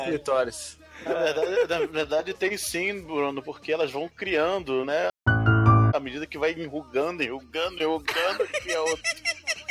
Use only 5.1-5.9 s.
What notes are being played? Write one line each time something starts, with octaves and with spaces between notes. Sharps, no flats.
A1 F#6
A2 F6
A1 D6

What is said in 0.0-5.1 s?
clitóris. Na verdade, na verdade tem sim, Bruno, porque elas vão criando, né?